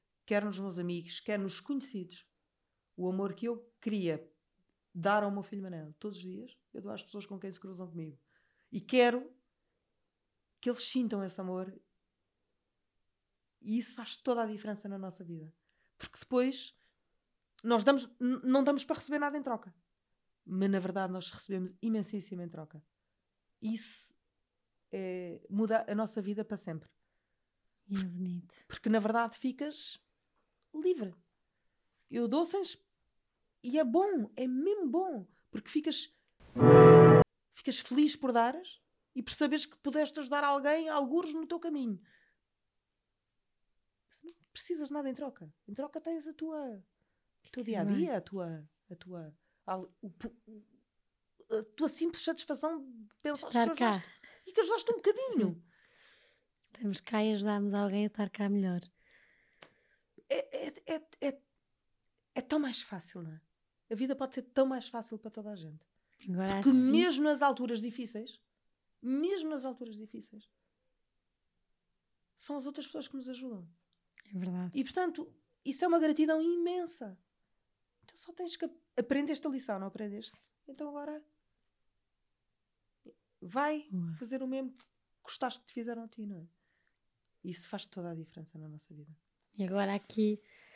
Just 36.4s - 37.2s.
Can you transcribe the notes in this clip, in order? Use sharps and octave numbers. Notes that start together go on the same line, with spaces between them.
B2 D3 E3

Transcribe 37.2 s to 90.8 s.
ficas feliz por dares e por saberes que pudeste ajudar alguém, alguns no teu caminho. Não precisas nada em troca. Em troca tens a tua, o teu dia a dia, a tua, a tua, a, o, a tua simples satisfação de pensar estar que ajudaste, e que ajudaste um bocadinho. Sim. Estamos cá e ajudamos alguém a estar cá melhor. É, é, é, é, é tão mais fácil, não é? A vida pode ser tão mais fácil para toda a gente. Agora, Porque assim... mesmo nas alturas difíceis, mesmo nas alturas difíceis, são as outras pessoas que nos ajudam. É verdade. E portanto, isso é uma gratidão imensa. Então só tens que aprender esta lição, não aprendeste? Então agora vai Ué. fazer o mesmo que gostaste que te fizeram a ti, não é? Isso faz toda a diferença na nossa vida. E agora aqui